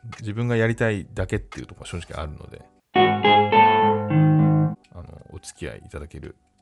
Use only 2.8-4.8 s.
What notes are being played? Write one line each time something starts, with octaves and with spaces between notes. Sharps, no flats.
G#2 F#4
G#2 G#4
G#2 A4
G#2
D#3
G#2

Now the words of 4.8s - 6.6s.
あの、お付き合いいただける